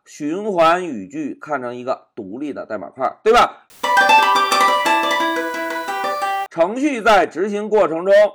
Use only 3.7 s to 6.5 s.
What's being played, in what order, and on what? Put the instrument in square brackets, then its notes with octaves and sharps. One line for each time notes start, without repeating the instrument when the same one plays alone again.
[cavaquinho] D5 B5
G5
D5
A5
G4 B5
G4 D6
D5 D6
B5
D5
E4 A5
D5
B5
E4
B4
E4
B4
G4
D5
G4